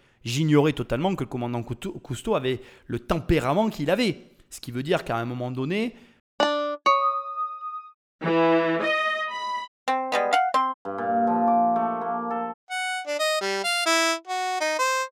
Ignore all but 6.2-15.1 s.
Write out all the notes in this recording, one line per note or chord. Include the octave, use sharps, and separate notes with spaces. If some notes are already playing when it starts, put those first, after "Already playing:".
D4 A5
C#5 D#6
E3
D#5
B5
C4
G3 G#3 B3
F5 F#5
C4 C6
G2
A#2
F3
D6
A3
A#3
A4
F#5
D4
D#5
G3
F5
E4
F#4
D#4
C5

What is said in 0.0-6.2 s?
J'ignorais totalement que le commandant Cousteau avait le tempérament qu'il avait. Ce qui veut dire qu'à un moment donné,